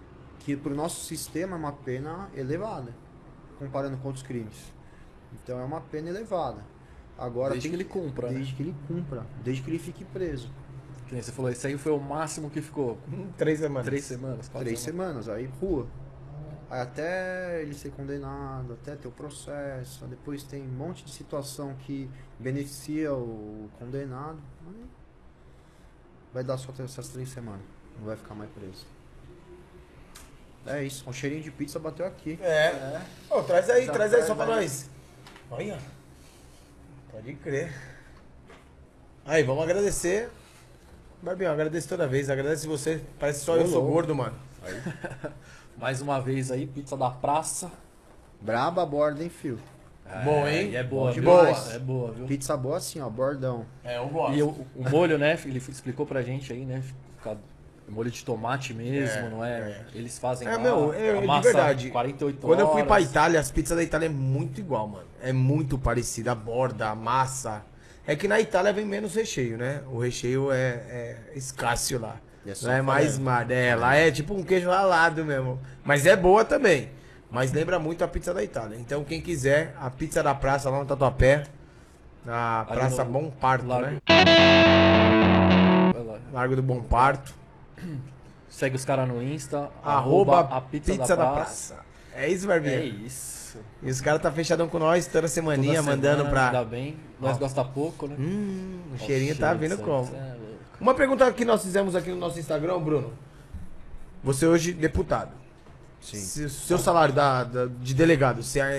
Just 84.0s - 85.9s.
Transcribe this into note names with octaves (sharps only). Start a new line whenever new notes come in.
F#2 E4
F#4
E4
F#2
F#2
A3
F#2
F#3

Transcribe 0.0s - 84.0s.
que pro nosso sistema é uma pena elevada, comparando com outros crimes. Então é uma pena elevada. Agora Desde tem que ele cumpra, né? Desde que ele cumpra, desde que ele fique preso. Que nem você falou, esse aí foi o máximo que ficou. Três semanas. Três semanas, quatro Três semanas. semanas, aí rua. Aí até ele ser condenado, até ter o processo, depois tem um monte de situação que beneficia o condenado. Aí vai dar só essas três semanas, não vai ficar mais preso. É isso, um cheirinho de pizza bateu aqui. É. Ô, traz aí, Já traz aí só traz pra aí. nós. Olha. Pode crer. Aí, vamos agradecer. Barbião, agradece toda vez. Agradece você. Parece só eu sou gordo, mano. Mais uma vez aí, pizza da praça. Braba a borda, hein, fio? Bom, hein? E é boa, viu? demais. É boa, viu? Pizza boa assim, ó, bordão. É, eu gosto. E o, o molho, né? Ele explicou pra gente aí, né? Molho de tomate mesmo, É, não é? Eles fazem É, lá, meu, é, de amassa verdade. 48 Quando eu fui pra horas. Itália, as pizzas da Itália é muito igual, mano. É muito parecida. A borda, a massa. É que na Itália vem menos recheio, né? O recheio é, é escasso lá. É lá é mais mar, é, lá é tipo um queijo ralado mesmo. Mas é boa também. Mas lembra muito a pizza da Itália. Então quem quiser, a pizza da praça lá no Tatuapé. Na Ali Praça no Bom Parto, Largo- né?